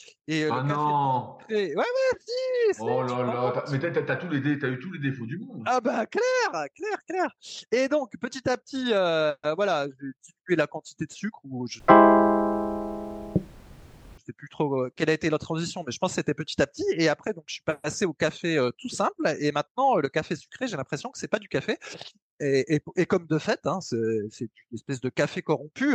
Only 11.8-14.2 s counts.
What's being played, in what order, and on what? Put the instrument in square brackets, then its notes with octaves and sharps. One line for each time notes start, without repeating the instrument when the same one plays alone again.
[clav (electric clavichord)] G#3 E4 G4 C5 E5